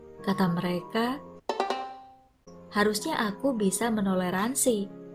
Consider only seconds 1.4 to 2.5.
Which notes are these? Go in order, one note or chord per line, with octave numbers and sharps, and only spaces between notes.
A4
G4
C4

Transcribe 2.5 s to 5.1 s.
harusnya aku bisa menoleransi.